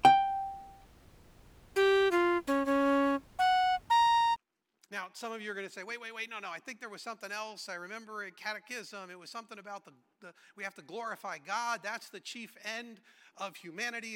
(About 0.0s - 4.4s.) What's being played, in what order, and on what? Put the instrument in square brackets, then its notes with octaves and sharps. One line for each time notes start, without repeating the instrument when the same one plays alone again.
[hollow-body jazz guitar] G5
[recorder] G4
F4
C#4
C#4
F#5
A#5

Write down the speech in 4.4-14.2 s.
Now, some of you are going to say, wait, wait, wait, no, no, I think there was something else. I remember in catechism, it was something about the, the, we have to glorify God. That's the chief end of humanity.